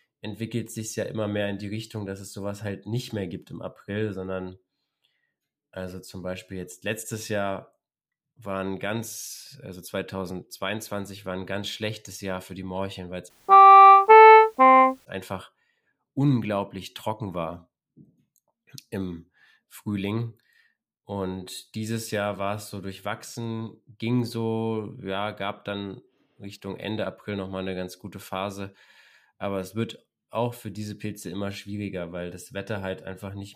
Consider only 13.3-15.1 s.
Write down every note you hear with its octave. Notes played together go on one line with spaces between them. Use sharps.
G4
A4
C4